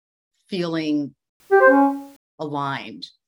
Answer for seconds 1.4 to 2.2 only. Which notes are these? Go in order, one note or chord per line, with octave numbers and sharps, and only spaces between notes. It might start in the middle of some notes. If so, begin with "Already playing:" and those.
G4
C5
C#4